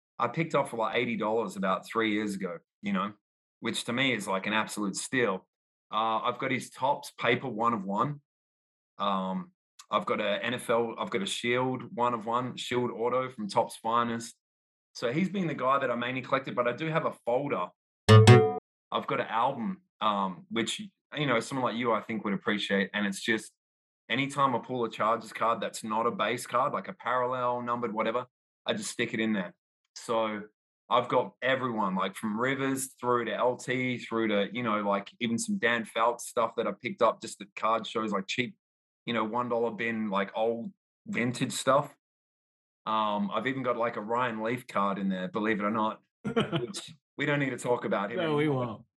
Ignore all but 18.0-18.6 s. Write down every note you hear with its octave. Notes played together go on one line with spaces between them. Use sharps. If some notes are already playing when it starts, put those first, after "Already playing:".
A2
B2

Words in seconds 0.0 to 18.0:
I picked up for like $80 about three years ago, you know, which to me is like an absolute steal. Uh, I've got his Topps paper one of one. Um, I've got a NFL, I've got a Shield one of one, Shield Auto from Topps Finest. So he's been the guy that I mainly collected, but I do have a folder.